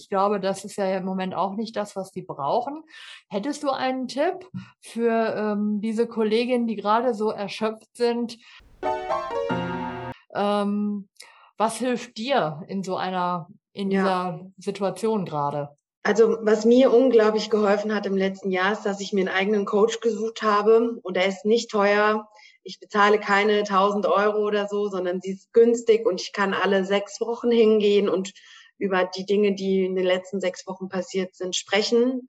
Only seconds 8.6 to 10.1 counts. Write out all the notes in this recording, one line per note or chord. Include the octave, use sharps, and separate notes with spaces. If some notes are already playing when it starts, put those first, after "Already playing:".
F#4 A4 D#5 F#5 A5
D#5 E5 G5 A5 C6 C#6
A#4 C#5
F2 B2 F3 A#5 F6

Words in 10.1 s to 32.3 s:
Ähm, was hilft dir in so einer, in ja. dieser Situation gerade? Also was mir unglaublich geholfen hat im letzten Jahr ist, dass ich mir einen eigenen Coach gesucht habe und er ist nicht teuer. Ich bezahle keine 1000 Euro oder so, sondern sie ist günstig und ich kann alle sechs Wochen hingehen und über die Dinge, die in den letzten sechs Wochen passiert sind, sprechen.